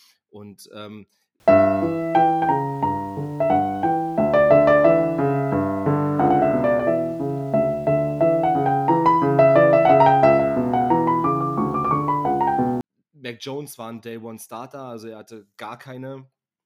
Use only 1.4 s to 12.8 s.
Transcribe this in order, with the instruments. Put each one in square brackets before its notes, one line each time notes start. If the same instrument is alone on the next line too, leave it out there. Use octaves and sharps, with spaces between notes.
[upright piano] G2 E5
E3
E3 G5
G5
C#3 A#5
G2 A#5
D3
E5
G2 F#5
E3 G5
D2 E5
D5
D3 E5
D5
E3 E5
C#3
G2
D3
C#2 F#5
F#5
E5
B2
D5
D5
E3 E5
C#3
D2 E5
D3 E5
E3 E5
F#5
C#3
G5
E3 A#5
B5
C#3
E5
E3 D5
E5
F#5
C#3 E5
A#5
G5
C#2 E5
E5
B2
F#5
E3 A#5
B5
C#3 D6
D6
D2 C#6
D6
D6
D3 C#6
B5
C#2 F#5
A#5
G5
B2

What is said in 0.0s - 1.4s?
Und ähm,